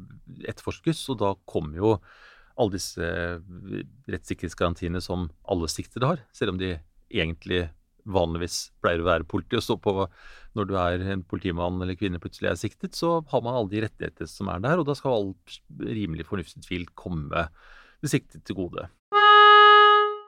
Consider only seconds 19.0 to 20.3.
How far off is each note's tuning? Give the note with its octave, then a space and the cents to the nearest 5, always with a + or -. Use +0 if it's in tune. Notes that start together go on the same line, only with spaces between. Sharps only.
G#4 +10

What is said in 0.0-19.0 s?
etterforskes, og da kommer jo alle disse rettssikkerhetsgarantiene som alle siktede har, selv om de egentlig vanligvis pleier å være politi og stå på når du er en politimann eller kvinne plutselig er siktet, så har man alle de rettigheter som er der, og da skal all rimelig fornuftig tvil komme det siktede til gode.